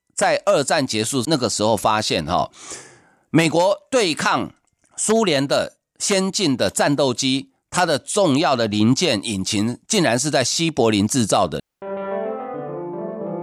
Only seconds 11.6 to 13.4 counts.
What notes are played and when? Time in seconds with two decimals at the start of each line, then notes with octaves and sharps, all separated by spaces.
11.82 G3
11.97 G3
12.11 A3
12.25 C4
12.40 B3
12.54 D3
12.68 F3
12.93 G3
12.98 A3
13.09 A3
13.12 G3
13.21 E3
13.27 F3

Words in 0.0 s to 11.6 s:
在二战结束那个时候，发现哈，美国对抗苏联的先进的战斗机，它的重要的零件引擎竟然是在西柏林制造的。